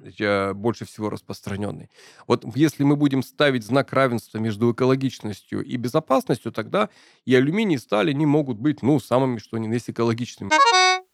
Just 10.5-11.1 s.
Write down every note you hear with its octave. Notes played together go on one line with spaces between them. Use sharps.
D#4
C#5
A#4
F#4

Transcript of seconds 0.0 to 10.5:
угу. больше всего распространенный. Вот если мы будем ставить знак равенства между экологичностью и безопасностью, тогда и алюминий, и сталь, они могут быть, ну, самыми, что ни на есть, экологичными